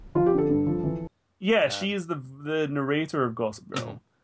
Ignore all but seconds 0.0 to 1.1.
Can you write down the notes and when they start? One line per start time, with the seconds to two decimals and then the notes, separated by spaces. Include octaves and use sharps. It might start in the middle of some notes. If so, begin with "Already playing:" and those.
0.15 F3 F4
0.26 G4
0.33 D3
0.38 A4
0.49 G2
0.67 F3
0.83 E3